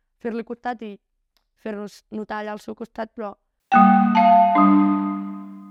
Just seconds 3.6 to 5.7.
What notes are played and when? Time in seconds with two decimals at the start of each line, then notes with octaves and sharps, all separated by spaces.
3.72 G3 A#3 G5
4.15 F5 A5
4.55 G3 D4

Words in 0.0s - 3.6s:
fer-li costat i fer-nos notar allà al seu costat, però,